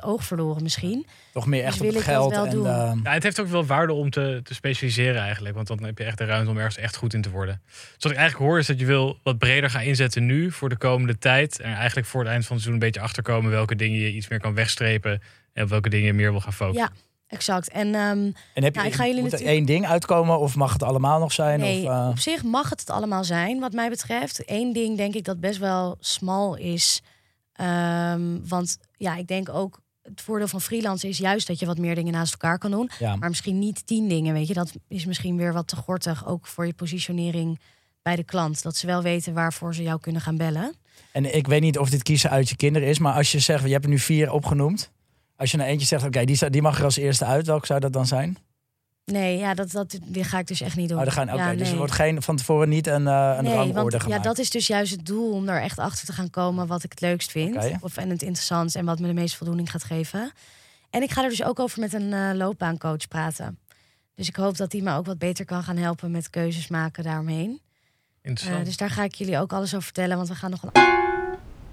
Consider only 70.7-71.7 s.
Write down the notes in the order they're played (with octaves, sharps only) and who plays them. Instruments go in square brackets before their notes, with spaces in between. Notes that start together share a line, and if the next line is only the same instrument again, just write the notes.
[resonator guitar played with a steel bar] F4 F#4 G#5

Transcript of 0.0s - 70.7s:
oog verloren misschien. Toch meer echt Dus op wil het geld. wel en, doen? eh, Ja, het heeft ook wel waarde om te, te specialiseren eigenlijk. Want dan heb je echt de ruimte om ergens echt goed in te worden. Dus wat ik eigenlijk hoor is dat je wil wat breder gaan inzetten nu voor de komende tijd. En eigenlijk voor het eind van het seizoen een beetje achterkomen welke dingen je iets meer kan wegstrepen. En op welke dingen je meer wil gaan focussen. Ja, exact. En ehm, en heb je, Nou, ik ga jullie moet er natuurlijk- één ding uitkomen of mag het allemaal nog zijn? Nee, of, eh, op zich mag het het allemaal zijn, wat mij betreft. Eén ding denk ik dat best wel smal is. Ehm, want ja, ik denk ook het voordeel van freelancen is juist dat je wat meer dingen naast elkaar kan doen. ja. Maar misschien niet tien dingen, weet je. Dat is misschien weer wat te gortig, ook voor je positionering bij de klant. Dat ze wel weten waarvoor ze jou kunnen gaan bellen. En ik weet niet of dit kiezen uit je kinderen is, maar als je zegt, je hebt er nu vier opgenoemd. Als je nou eentje zegt, oké, die, die mag er als eerste uit, welke zou dat dan zijn? Nee, ja, dat, dat die ga ik dus echt niet doen. Oh, gaan, Ja, dus er wordt geen, van tevoren niet een, eh een nee, rangorde want ja, gemaakt. dat is dus juist het doel om er echt achter te gaan komen wat ik het leukst vind. Of en het interessant en wat me de meeste voldoening gaat geven. En ik ga er dus ook over met een eh, loopbaancoach praten. Dus ik hoop dat die me ook wat beter kan gaan helpen met keuzes maken daaromheen. Interessant. Eh, dus daar ga ik jullie ook alles over vertellen, want we gaan nog een